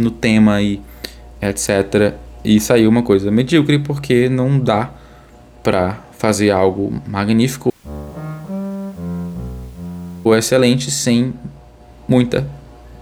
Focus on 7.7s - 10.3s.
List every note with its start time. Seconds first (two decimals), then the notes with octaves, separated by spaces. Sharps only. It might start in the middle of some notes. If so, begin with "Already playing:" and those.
7.85 D2
8.14 D#3
8.47 G3
8.94 F2
9.35 B1
9.75 F2